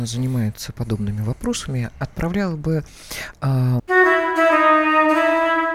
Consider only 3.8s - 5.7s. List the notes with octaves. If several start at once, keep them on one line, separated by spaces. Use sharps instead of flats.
F#4
E4
E4
D#4
D#4
E4